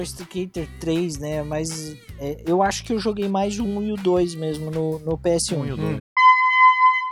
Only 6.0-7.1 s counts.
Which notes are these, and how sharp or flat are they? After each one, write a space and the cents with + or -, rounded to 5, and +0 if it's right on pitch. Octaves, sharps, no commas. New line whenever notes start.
C6 -45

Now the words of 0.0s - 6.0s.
Skater 3, né? Mas é, eu acho que eu joguei mais o 1 e o 2 mesmo no, no PS1. Um e o dois.